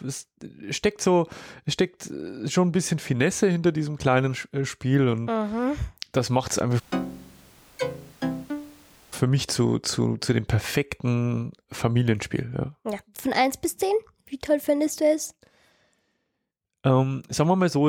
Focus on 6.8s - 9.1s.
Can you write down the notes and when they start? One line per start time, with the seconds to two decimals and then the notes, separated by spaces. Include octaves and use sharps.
6.92 C#2 F#3 C4 E4 F#5 D#6
7.79 E2 C#3 B4 C5 G6 C#7
8.22 C2 E3 C4 G#6
8.50 D4